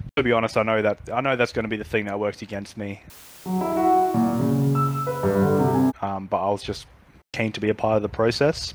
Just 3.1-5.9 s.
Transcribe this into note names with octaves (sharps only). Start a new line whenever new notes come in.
F#3
E4
F#4
A#2
C#3
E6
B4
G2
D3
C3
G#5